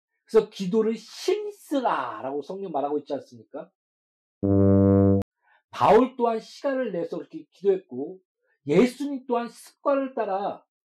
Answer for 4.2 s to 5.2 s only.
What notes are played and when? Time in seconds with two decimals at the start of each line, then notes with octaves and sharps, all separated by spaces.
4.43 G2